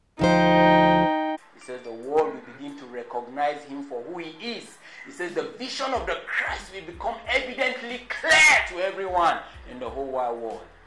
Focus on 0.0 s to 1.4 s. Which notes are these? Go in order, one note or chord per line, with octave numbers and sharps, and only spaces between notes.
D2 F3 D#4 C5 G5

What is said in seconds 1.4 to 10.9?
He says the world will begin to recognize him for who he is. He says the vision of the Christ will become evidently clear to everyone in the whole wide world.